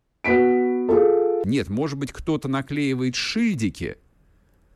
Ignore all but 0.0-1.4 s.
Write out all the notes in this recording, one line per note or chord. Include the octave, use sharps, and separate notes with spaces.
B3 F#4 B6 D7
F4 G#4 A4